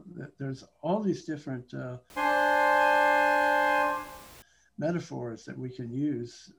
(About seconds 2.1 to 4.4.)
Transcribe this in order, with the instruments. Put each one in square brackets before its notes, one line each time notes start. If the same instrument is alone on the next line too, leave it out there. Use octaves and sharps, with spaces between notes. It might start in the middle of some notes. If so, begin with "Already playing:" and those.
[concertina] D4 C5 G#5 C6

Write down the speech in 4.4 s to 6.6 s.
metaphors that we can use.